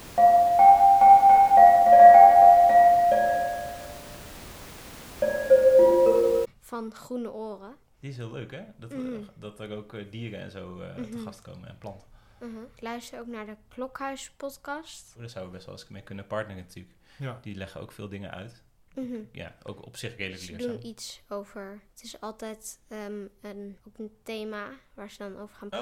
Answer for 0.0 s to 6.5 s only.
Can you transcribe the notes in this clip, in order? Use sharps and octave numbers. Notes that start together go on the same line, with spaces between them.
F5
G5
G5
G5
F5
F5
D5
F5
G5
F5
F5
D5
D5
C5
F4
A#4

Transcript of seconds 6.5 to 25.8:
van Groene Oren. Die is heel leuk, hè? Dat, Mhm. dat er ook eh, dieren en zo eh, te Mhm. gast komen en planten. Mhm. Ik luister ook naar de Klokhuis podcast. Daar zouden we best wel eens mee kunnen partneren natuurlijk. Ja, Die leggen ook veel dingen uit. Mhm. Ja, ook op zich redelijk Ze leerzaam. doen iets over. Het is altijd ehm, een, ook een thema waar ze dan over gaan Oh.